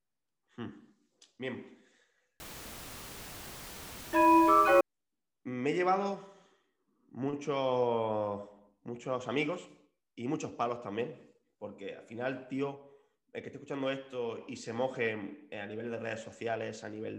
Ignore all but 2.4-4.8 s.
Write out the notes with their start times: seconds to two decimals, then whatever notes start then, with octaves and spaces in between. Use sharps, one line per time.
4.13 E4 D#5 B5 G#6 D#7
4.48 G#4 D6 E6
4.65 F4 C#5 G5 C#6 F#6 D#7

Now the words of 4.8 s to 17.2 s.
Me he llevado muchos, muchos amigos y muchos palos también, porque al final, tío, el que esté escuchando esto y se moje a nivel de redes sociales, a nivel